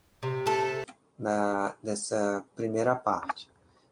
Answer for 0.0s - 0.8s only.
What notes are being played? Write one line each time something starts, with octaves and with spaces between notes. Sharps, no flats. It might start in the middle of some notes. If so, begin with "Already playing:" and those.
C3
A3 A4